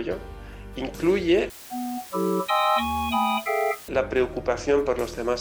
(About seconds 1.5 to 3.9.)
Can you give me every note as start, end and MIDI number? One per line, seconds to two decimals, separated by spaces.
1.71 1.97 59
2.13 2.39 54
2.13 2.39 64
2.13 2.39 67
2.13 2.39 69
2.49 2.78 75
2.49 2.78 79
2.49 2.78 80
2.49 2.78 84
2.49 2.78 87
2.49 2.78 88
2.78 3.09 39
2.78 3.09 80
2.78 3.09 85
3.12 3.37 57
3.12 3.37 79
3.12 3.37 80
3.12 3.37 83
3.12 3.37 87
3.46 3.70 68
3.46 3.70 69
3.46 3.70 76
3.46 3.70 77
3.46 3.70 79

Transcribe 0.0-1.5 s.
yo, incluye